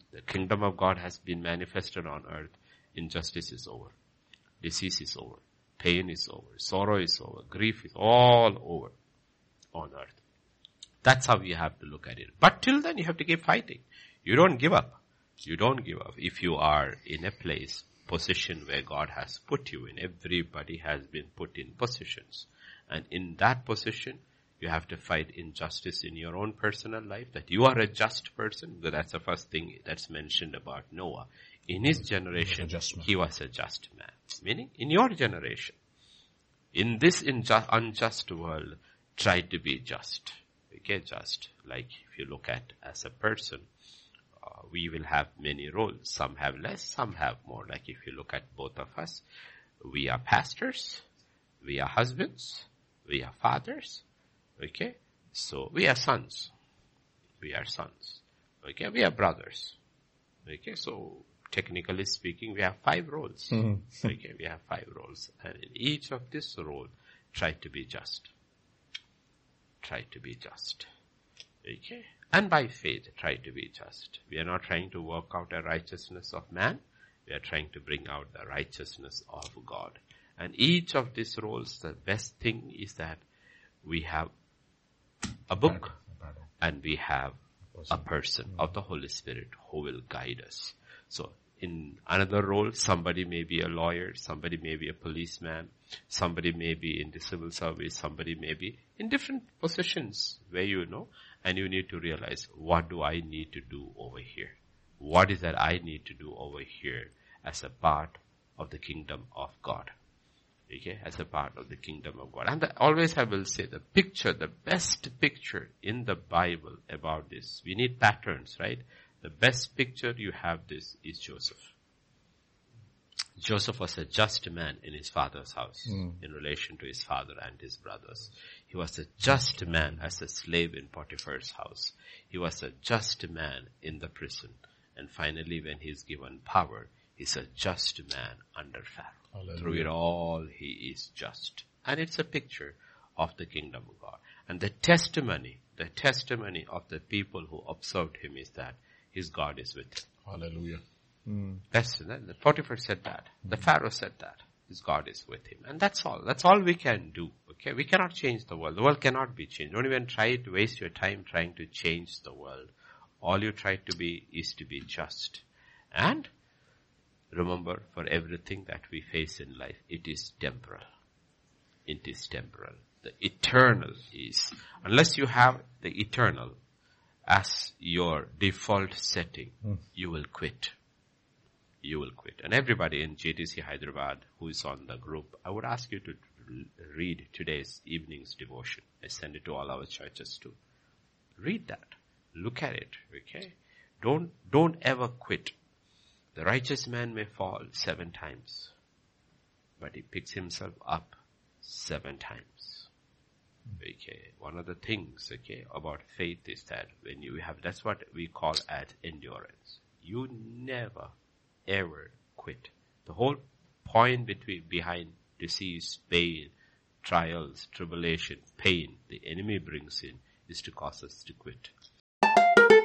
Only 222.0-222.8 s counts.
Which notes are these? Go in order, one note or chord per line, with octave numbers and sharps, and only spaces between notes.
A5
F5
A#4
A4